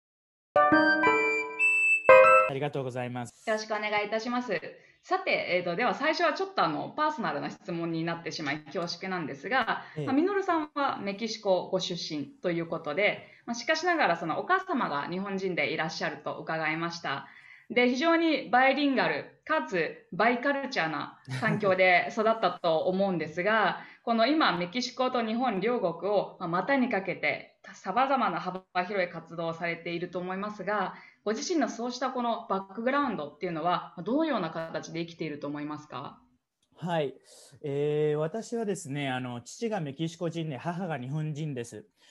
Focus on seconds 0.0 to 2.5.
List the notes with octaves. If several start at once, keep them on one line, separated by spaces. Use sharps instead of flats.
D5 F#5
D#4 G6
A4 B5 D7
E7
C5 D#5 B5 C#6 D#7
E6 E7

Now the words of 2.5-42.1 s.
ありがとうございます。よろしくお願いいたします。さて、えーと、では最初はちょっとあのパーソナルな質問になってしまい恐縮なんですが、ええ、まあ、ミノルさんはメキシコご出身ということで、まあ、しかしながらそのお母様が日本人でいらっしゃると伺いました。で、非常にバイリンガル、かつバイカルチャーな環境で育ったと思うんですが、この今メキシコと日本両国を股にかけて様々な幅広い活動をされていると思いますが、ご自身のそうしたこのバックグラウンドっていうのは、どのような形で生きていると思いますか？はい、えー、私はですねあの父がメキシコ人で母が日本人です。